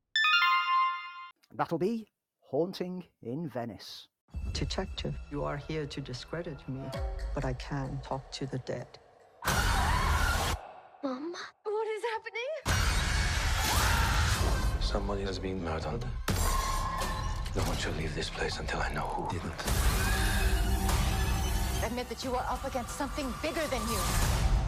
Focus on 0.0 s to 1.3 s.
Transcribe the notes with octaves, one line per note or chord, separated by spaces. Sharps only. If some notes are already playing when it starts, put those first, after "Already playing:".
A6
D#6
F6
C6